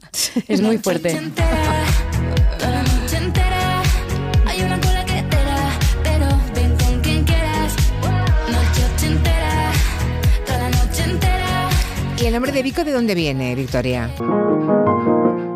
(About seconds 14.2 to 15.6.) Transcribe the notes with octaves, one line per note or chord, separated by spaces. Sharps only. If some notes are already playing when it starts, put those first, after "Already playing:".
Already playing: A#2 C#6
F3 G#3
D#3
G#3 B3 D#4
A#2 C6
F3 A#3 D#4
F3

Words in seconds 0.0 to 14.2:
es muy fuerte. ¿Y el nombre de Vico de dónde viene, Victoria?